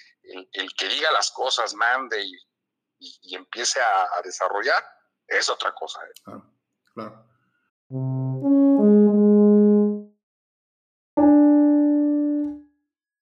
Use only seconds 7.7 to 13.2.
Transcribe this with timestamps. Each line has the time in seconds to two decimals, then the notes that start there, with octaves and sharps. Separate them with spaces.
7.92 C3
8.43 C#4
8.78 G#3
9.10 G#3
11.17 D4 G#5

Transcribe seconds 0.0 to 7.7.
el, que diga las cosas, mande y, empiece a, a, desarrollar, es otra cosa. ¿eh? Claro.